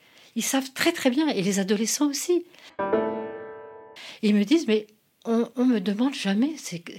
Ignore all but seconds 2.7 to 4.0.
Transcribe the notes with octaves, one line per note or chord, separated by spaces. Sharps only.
G3
A3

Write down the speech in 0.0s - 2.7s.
Ils savent très très bien, et les adolescents aussi.